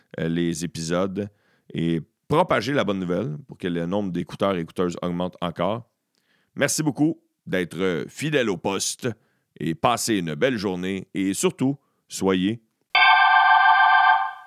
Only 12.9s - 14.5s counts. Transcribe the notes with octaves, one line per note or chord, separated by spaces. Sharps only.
F#5 G5 A5 C6 D6 G6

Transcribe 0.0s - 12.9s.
euh, les épisodes et propagez la bonne nouvelle pour que le nombre d'écouteurs et écouteuses augmente encore. Merci beaucoup d'être fidèle au poste et passez une belle journée et surtout, soyez